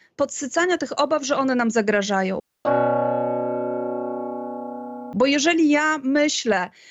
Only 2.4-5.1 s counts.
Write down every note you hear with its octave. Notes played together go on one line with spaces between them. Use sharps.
B2 C#4 F#4 D5